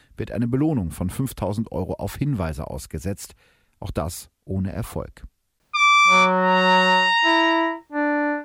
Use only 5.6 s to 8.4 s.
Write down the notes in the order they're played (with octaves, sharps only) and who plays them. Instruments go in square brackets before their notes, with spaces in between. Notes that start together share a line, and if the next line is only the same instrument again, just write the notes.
[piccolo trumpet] D6
[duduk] F#3
[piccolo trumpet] A#5
[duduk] E4
D4